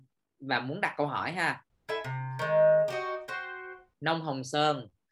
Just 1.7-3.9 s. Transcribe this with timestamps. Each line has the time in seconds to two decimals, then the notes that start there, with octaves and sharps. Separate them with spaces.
1.89 E4 A4 E5 G#5
2.04 C3
2.39 D#3 G#3
2.88 D#4 F#4 G4
3.28 F#4 C5 G5